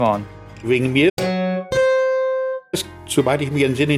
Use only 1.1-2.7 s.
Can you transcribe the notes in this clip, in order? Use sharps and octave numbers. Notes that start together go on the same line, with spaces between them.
F#3
C5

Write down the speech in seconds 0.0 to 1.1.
waren. Wegen mir